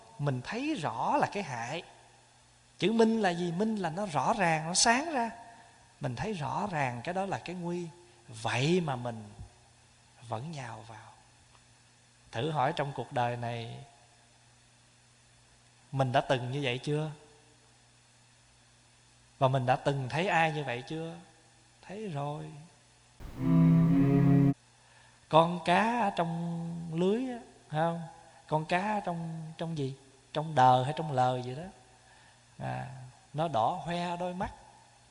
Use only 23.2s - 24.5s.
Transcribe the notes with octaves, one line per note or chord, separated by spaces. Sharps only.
C3 E3
C#3 F3